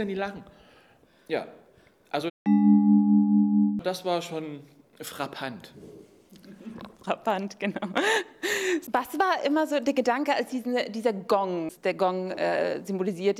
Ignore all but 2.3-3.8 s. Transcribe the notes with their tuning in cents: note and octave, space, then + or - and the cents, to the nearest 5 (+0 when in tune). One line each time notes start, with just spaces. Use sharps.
G#3 +0 D4 -20